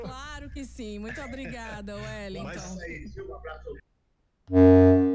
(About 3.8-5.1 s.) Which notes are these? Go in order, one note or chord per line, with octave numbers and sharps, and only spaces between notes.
F#2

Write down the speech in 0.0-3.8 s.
Claro que sim. Muito obrigada, Wellington. Mas, aí, um abraço.